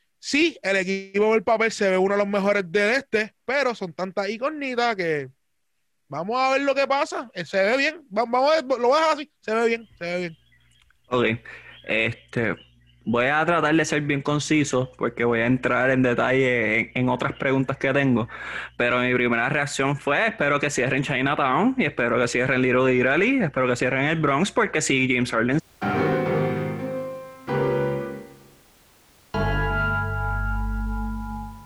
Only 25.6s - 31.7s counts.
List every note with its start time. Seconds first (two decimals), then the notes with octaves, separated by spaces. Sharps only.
25.82 B1 G2 D3 G5 F6
25.94 D#3 G3 B3 C4 F#4 C5
26.26 G#2 B2 D#3 F3 G3
26.79 C4
27.47 C#2 A#3 C#4 G4 B4 B5
29.34 G1 A3 G#5 B5 F6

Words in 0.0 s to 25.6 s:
sí, el equipo del papel se ve uno de los mejores del este, pero son tantas incógnitas que vamos a ver lo que pasa. Eh, Se ve bien. Va- Vamos a ver, lo vas así. Se ve bien, se ve bien. Ok. Este, voy a tratar de ser bien conciso porque voy a entrar en detalle en, en otras preguntas que tengo. Pero mi primera reacción fue: espero que cierren Chinatown y espero que cierren Little Italy, espero que cierren el Bronx porque si James Harden